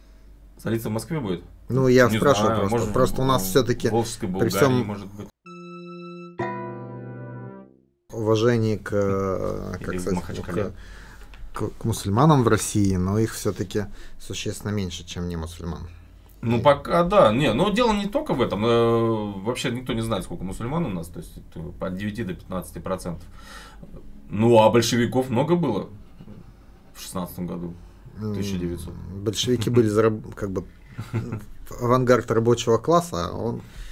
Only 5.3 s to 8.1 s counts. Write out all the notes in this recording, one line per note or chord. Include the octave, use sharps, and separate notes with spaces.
F3 E6
C2 B2 G3 F4 B4 E5 F#5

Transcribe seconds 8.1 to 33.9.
уважении к, как сказать, к, к- к мусульманам в России, но их все-таки существенно меньше, чем не мусульман. Ну, пока да. Не, но дело не только в этом. Э, Вообще никто не знает, сколько мусульман у нас. То есть это от 9 до 15 процентов. Ну, а большевиков много было в 16 году. М, 1900. Большевики были как бы авангард рабочего класса, он